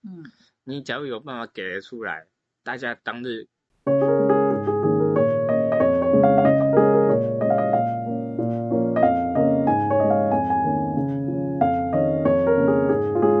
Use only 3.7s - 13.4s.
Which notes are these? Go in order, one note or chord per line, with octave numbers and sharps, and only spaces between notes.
C#3 C#5
G#4
A#4
G#3 C#4
G#4
G#2 G#4
G#4
D#3 A#3 C#4 G#4
A#4
A#2 C#5
A#3 C#4 D#5
D#5
F2 C#5
C#5
C#3 G#3 C#4
F5
F5
C#3 D#5
D#5
A#4
G#3 C#4 G#4
A#4
A#2 C#5
G#3 C#4 D#5
F5
D#5
A#2 F5
A#3 C#4
A#2
F3 A#3 C#4
D#5
F2 F5
C#3 A#3 C#4 D#5
G#2 G#5
C#5
G#3 C#4 D#5
F5
F2 G#5
G#5
D#3 A#3 C#4
C#3
F3 C#4
F2 F5
D#3 C#4 D#5
F2 C#5
A#4
C#3 A#3 C#4
G#4
G#2 G#4
F4
G#3 C#4 G#4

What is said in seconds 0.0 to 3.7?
嗯，你假如有办法给得出来，大家当日